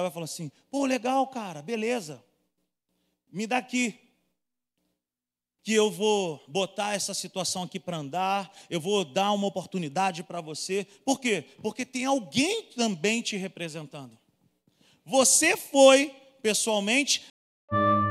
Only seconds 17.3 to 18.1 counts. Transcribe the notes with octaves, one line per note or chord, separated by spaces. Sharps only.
G#2 D5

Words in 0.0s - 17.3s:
vai falar assim: pô, legal, cara, beleza. Me dá aqui que eu vou botar essa situação aqui para andar, eu vou dar uma oportunidade para você. Por quê? Porque tem alguém também te representando. Você foi pessoalmente,